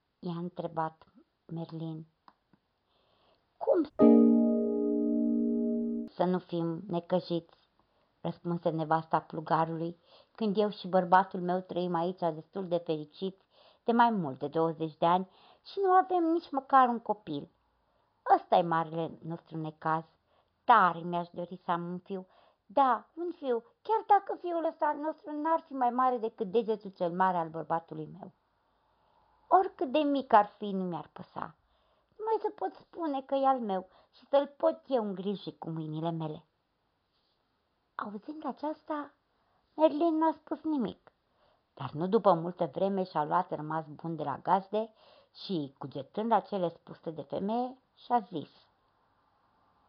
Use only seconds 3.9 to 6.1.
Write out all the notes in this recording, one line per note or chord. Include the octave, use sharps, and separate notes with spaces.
A#3 D4 G#4 D#5